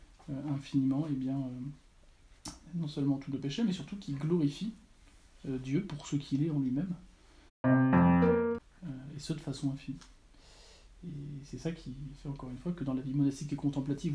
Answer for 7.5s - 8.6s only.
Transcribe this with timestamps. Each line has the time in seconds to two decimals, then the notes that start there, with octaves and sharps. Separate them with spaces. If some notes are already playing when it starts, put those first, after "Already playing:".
7.64 C3
7.93 F2
8.22 A#3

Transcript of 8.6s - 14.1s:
et ce de façon infinie. Et c'est ça qui fait encore une fois que dans la vie monastique et contemplative,